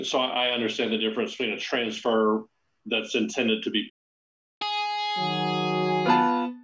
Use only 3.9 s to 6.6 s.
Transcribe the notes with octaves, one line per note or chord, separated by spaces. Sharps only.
G#4
D#3 F#3 G#5
B3 F4 B4 A5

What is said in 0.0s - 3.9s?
so I understand the difference between a transfer that's intended to be